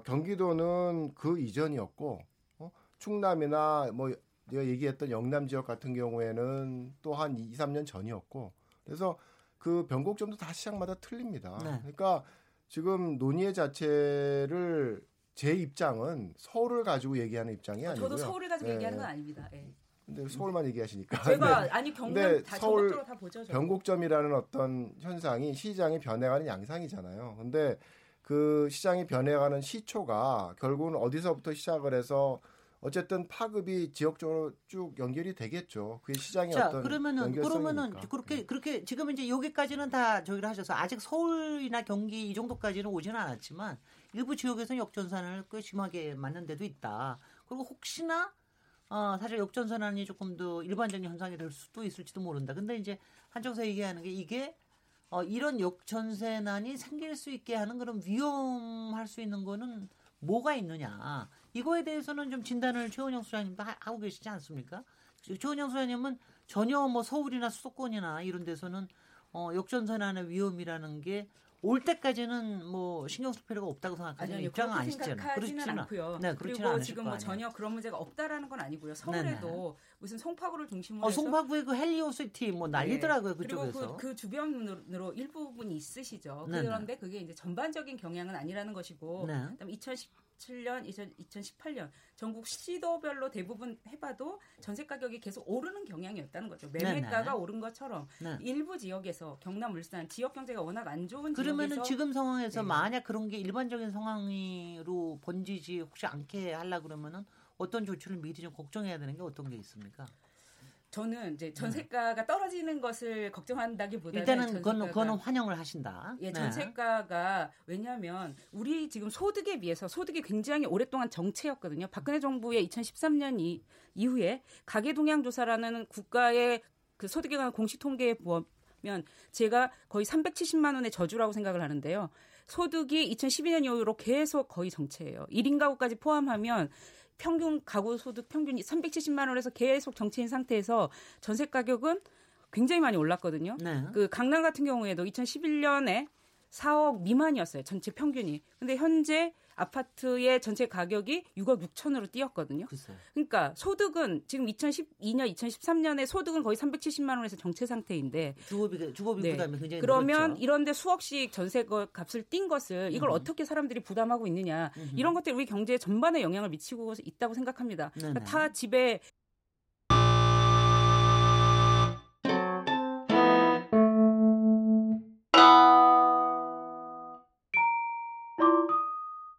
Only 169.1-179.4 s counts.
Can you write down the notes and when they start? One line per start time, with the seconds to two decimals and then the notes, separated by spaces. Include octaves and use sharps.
169.90 A#1 A#2 D6
172.25 F#3 C4 A4
172.67 C4 A5
173.09 F3 A3 B3 D#4 E4
173.73 A3
175.34 E3 B3
177.54 A#5 D7
178.38 E4 F4 D5 C6 D6
178.69 D#6